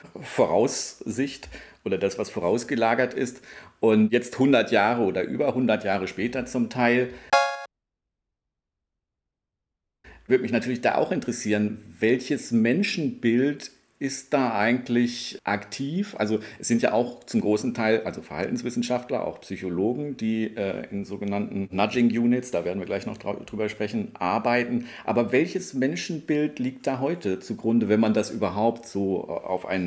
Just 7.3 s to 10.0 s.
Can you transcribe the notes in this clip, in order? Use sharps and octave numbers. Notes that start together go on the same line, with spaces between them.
C#5 F5 G#5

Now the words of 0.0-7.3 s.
Voraussicht oder das, was vorausgelagert ist. Und jetzt 100 Jahre oder über 100 Jahre später zum Teil,